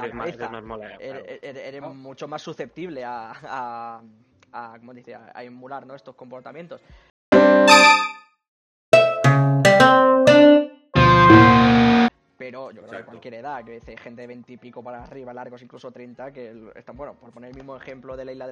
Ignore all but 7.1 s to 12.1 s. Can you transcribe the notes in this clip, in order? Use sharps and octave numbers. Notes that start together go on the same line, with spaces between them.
G3 C4 D4
A5 D#6 D7
E5
C#3
G3
C4
D4
D2 B2 F3 C5
A2 A#3 F#4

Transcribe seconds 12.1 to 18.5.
Pero yo creo que cualquier edad, que dice gente de 20 y pico para arriba, largos incluso 30, que están, bueno, por poner el mismo ejemplo de la isla de